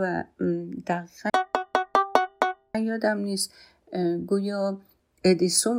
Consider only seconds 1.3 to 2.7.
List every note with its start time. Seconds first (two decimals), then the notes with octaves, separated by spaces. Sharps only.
1.34 F#4
1.55 F#4
1.75 F#4
1.95 G4
2.15 F#4
2.42 F#4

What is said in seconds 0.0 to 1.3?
و دقیقا